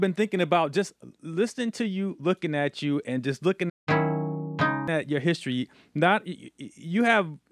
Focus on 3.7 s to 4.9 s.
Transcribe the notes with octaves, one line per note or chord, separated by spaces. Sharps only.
D#3 F#3 C#4 E4
C#3 G#3 D#4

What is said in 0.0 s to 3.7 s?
been thinking about just listening to you, looking at you, and just looking